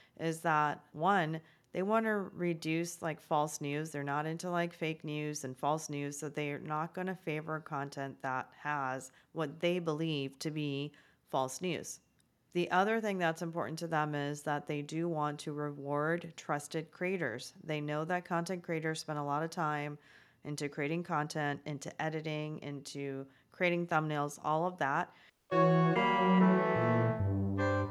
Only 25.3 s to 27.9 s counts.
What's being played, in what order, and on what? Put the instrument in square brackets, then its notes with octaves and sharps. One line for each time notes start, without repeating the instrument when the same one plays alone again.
[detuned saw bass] E3 [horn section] F#4 C#5
[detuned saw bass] F#3 [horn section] G3 A#3 B5
[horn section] E3 A3
[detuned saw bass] A#2
G2
[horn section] G3 D4 C5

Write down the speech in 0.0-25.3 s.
is that one, they want to reduce like false news. They're not into like fake news and false news. So they're not going to favor content that has what they believe to be false news. The other thing that's important to them is that they do want to reward trusted creators. They know that content creators spend a lot of time into creating content, into editing, into creating thumbnails, all of that.